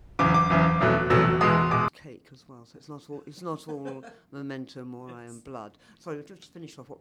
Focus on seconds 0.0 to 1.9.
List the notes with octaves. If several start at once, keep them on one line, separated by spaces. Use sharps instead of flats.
F#1 E2 C#3 D6
D6
F#1 E2 C#3
F1 E2 B2 F#3 A3
F1 E2 B2 F#3 A3 E6
E2 B2 G#3 D#6
B2 G#3 D6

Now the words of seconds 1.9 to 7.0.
cake as well. So it's not all it's not all momentum or I am blood. Sorry, just to finish off what